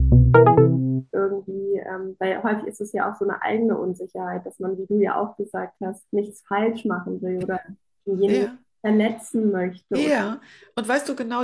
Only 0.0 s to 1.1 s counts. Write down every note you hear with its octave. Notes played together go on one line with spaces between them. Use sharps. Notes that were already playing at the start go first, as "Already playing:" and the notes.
Already playing: C2
B2
E3 A#4
G#4
C3 A4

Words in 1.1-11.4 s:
irgendwie, ähm, weil häufig ist es ja auch so eine eigene Unsicherheit, dass man, wie du ja auch gesagt hast, nichts falsch machen will oder jenen ja. Verletzen möchte. Ja, und weißt du, genau